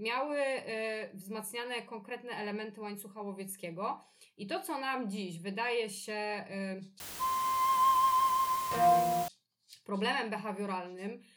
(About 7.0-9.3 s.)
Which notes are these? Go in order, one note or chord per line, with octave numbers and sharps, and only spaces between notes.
C6
E3 F3 A#3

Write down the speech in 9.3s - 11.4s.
problemem behawioralnym,